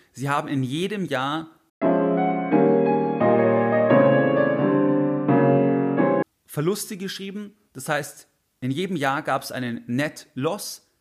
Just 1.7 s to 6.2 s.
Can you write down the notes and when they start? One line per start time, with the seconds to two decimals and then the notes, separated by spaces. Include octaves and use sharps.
1.82 F3 G#3 C#4 E5
2.17 F#5
2.51 D#3 G3 A#3 C#4 G#5
2.86 G#5
3.20 A#2 G3 A#3 D#5
3.38 C#5
3.55 D5
3.72 D#5
3.90 C#3 E3 A3 C4 C#5
4.13 D5
4.36 D5
4.59 D3 G3 C4
5.28 C#3 F#3 A#3 C#4
5.97 E3 G3 C4 C#5